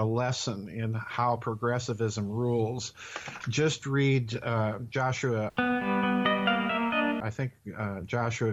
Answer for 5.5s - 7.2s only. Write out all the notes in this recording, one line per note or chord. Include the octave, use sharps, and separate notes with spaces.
B3
G3
B3
G3 D#5
A#3 F5
A#3 E5
D4 D#5